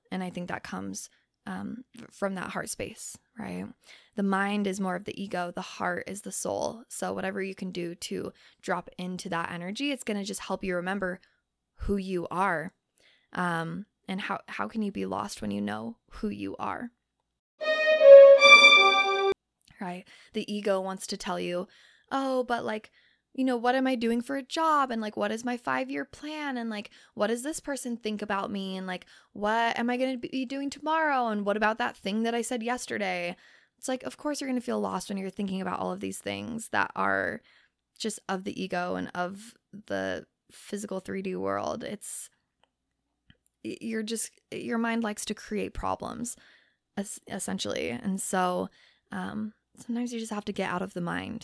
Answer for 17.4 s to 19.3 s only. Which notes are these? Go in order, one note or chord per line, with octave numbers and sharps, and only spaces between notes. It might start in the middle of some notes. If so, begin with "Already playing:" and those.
D#5
C#5
D6
G4